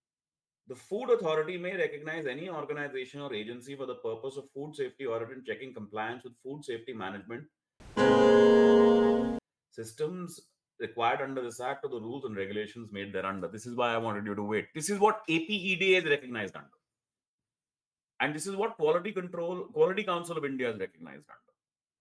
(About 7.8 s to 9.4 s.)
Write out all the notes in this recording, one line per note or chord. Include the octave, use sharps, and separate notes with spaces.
C3 G#3 A#3 B4